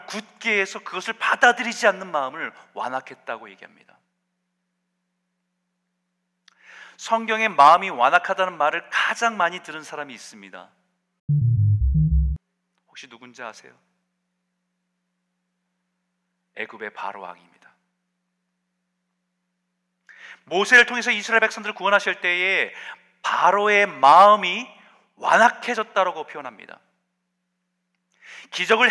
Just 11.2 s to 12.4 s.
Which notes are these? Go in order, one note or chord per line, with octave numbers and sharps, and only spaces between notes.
D3
A#2
G#2
C2
D#3
C2